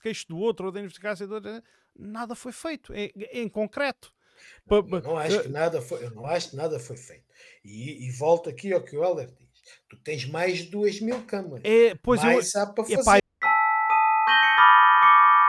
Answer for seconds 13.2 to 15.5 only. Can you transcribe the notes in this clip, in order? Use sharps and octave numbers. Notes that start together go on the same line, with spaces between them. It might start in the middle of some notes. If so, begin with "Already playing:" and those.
G#5 A5 E6 B6
A5 D#6 D#7
C#6 G6 A#6 D#7 F#7 G7
C#7
B5 D6 D#6 F6 A6
C#6 D6 C#7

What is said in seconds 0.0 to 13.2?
queixe do outro, ou da investigação, nada foi feito, em, em concreto. Não, não acho que nada foi, eu não acho que nada foi feito. E, e volto aqui ao que o Helder diz. Tu tens mais de 2 mil câmaras. É, pois mais eu, para fazer. Epá,